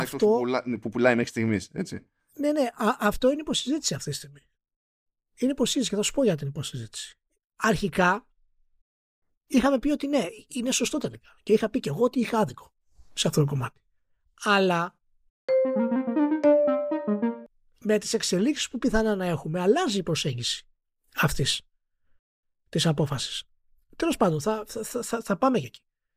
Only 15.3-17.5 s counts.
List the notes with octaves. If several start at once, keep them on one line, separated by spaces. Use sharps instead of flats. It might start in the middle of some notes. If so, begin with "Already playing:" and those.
C5
C4
G#3
A#3
A#3
C4
A#3
D#4
D4
D#4
D4 D5
C4
D#4
G#3
A#3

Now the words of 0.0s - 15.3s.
που, πουλά, που πουλάει μέχρι στιγμής. Ναι, ναι, α, αυτό είναι υποσυζήτηση αυτή τη στιγμή. Είναι υποσυζήτηση και θα σου πω για την υποσυζήτηση. Αρχικά είχαμε πει ότι ναι, είναι σωστό τελικά. Και είχα πει και εγώ ότι είχα άδικο σε αυτό το κομμάτι. Αλλά